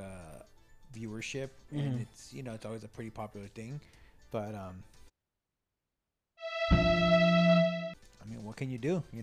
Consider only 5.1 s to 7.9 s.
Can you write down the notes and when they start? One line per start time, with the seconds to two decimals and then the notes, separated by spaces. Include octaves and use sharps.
6.36 E5
6.71 F3 D4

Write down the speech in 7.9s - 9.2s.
I mean, what can you do? You